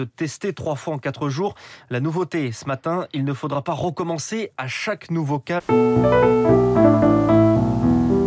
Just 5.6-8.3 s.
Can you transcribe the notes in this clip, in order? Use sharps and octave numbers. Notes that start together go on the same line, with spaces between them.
B2 A4
B1
D5
B4
B2 A4
E4
B1 G4
A2 E4
D4
E4
A1 D4
A2 E4
B1
E2
G3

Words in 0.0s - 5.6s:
tester trois fois en quatre jours. La nouveauté, ce matin, il ne faudra pas recommencer à chaque nouveau cas.